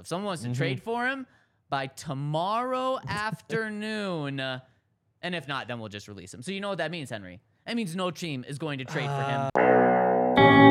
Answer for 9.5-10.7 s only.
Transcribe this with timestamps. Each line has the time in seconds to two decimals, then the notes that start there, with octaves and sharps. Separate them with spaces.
9.55 B1
10.37 G#1 A#2 E3 C#4 G4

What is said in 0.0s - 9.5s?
If someone wants to trade for him by tomorrow afternoon, uh, and if not, then we'll just release him. So you know what that means, Henry? That means no team is going to trade for him.